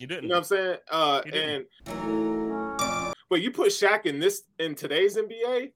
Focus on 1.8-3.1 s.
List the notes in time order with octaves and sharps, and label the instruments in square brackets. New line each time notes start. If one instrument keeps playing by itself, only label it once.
[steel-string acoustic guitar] E3 F#3 A#4 [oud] A3 D#4
[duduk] C#4
[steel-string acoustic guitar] F2 D5 [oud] C#3 [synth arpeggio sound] D6 D7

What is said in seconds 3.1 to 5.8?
but you put Shaq in this in today's NBA.